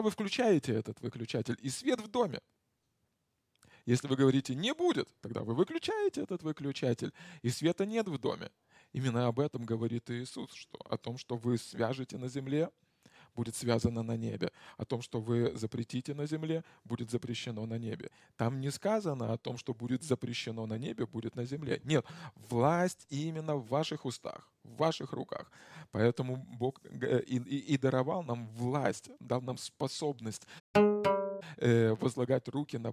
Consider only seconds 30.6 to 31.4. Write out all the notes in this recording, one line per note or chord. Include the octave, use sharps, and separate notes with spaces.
G#3
G3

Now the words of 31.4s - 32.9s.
э, возлагать руки на